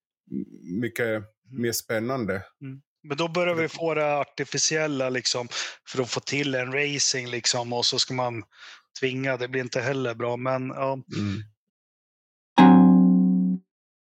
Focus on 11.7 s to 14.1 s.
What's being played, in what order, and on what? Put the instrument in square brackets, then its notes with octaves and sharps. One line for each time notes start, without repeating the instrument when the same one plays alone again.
[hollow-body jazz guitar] F#3 C4 D4 G#5 A#5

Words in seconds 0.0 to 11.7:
mycket mer spännande. Mm. Men då börjar vi få det artificiella liksom, för att få till en racing liksom, och så ska man tvinga. Det blir inte heller bra. Men ja, mm.